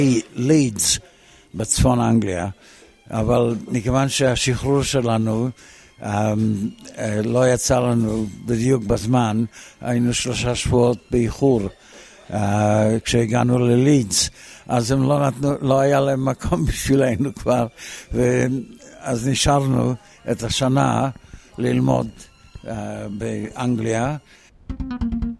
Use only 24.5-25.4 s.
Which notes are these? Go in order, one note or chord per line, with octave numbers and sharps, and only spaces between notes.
C4
C4
B3
A#3
A#3
A#3